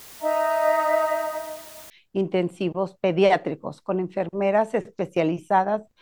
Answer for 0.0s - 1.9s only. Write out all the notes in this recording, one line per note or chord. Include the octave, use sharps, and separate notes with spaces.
D#4 D#5 E5 A#5